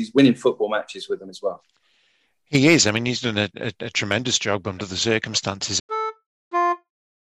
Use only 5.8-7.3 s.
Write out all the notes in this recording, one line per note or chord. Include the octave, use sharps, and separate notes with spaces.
A4
F4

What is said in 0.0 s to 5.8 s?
He's winning football matches with them as well. He is. I mean, he's done a, a, a, tremendous job under the circumstances.